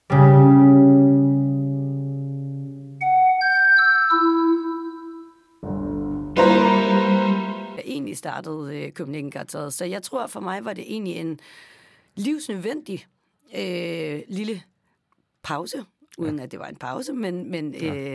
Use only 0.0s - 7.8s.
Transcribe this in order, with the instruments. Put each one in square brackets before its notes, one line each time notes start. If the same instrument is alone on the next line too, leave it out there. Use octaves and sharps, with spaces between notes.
[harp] C#3 G3
[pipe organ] F#5
G6
E6
E4
[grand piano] G1 D2
[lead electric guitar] G3 [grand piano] A#3 E4 F4 [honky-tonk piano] B4 C5 A#5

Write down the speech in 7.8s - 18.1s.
egentlig startede øh, Copenhagen Cartel. Så jeg tror for mig var det egentlig en livsnødvendig øh, lille pause, uden ja. at det var en pause, men, men, ja.